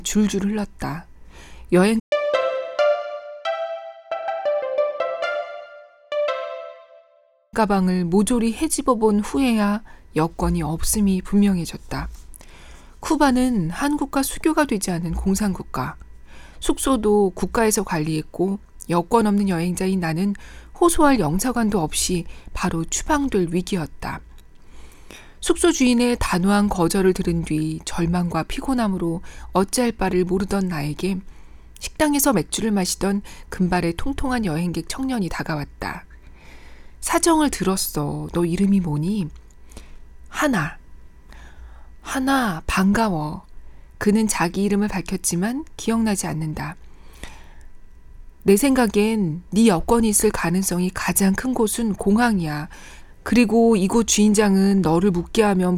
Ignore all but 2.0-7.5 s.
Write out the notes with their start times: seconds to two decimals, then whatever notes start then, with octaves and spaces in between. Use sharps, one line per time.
2.12 D5
2.34 C5 E5
2.79 D5 F5
3.45 E5 G5
4.11 E5 G5
4.28 E5 G5
4.45 D5
4.62 C5
4.78 D5
5.00 C5 E5
5.22 D5 F5
6.12 D5
6.28 C5 E5